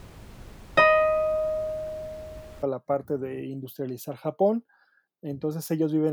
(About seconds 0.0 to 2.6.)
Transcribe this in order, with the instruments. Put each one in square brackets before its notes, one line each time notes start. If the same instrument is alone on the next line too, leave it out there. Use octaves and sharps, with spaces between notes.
[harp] D#5 B5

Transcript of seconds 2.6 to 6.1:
a la parte de industrializar Japón, entonces ellos viven